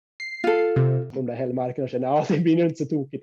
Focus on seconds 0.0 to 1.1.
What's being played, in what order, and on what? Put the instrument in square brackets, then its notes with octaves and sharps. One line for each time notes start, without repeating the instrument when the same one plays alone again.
[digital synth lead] C7
[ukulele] F4 A4
[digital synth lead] C3